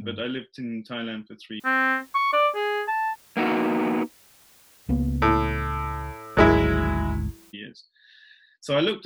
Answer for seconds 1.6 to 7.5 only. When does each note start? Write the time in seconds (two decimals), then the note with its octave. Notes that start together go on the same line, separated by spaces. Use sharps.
1.65 C4
2.15 C#6
2.33 D5
2.55 G#4
2.88 A5
3.37 A#3 B3 D#4 F#4
4.89 C#2 A#3 B3
5.22 A2
6.37 G#1 D2 G#2 F#3 G#3 E4